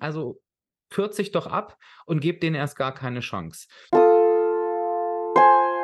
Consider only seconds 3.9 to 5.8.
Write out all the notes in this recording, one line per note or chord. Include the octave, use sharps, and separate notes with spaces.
F4 A4 D#6
C5 G#5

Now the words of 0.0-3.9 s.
Also kürze ich doch ab und gebe denen erst gar keine Chance.